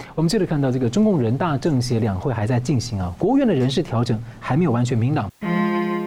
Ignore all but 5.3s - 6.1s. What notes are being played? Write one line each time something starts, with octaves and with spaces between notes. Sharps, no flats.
F3 G#3